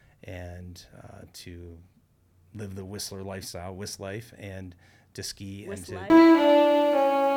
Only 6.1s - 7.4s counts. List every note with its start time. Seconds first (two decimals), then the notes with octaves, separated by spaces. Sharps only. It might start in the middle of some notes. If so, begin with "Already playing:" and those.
Already playing: E4
6.38 D4
6.96 C#4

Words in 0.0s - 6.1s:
and uh, to live the Whistler lifestyle, Whist life, and to ski Whist and to life.